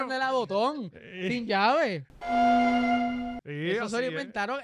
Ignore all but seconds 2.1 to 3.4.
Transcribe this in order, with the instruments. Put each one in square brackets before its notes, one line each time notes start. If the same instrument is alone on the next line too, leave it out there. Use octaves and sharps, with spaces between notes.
[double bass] B3 [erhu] F5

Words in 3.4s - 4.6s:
sí, eso se lo inventaron.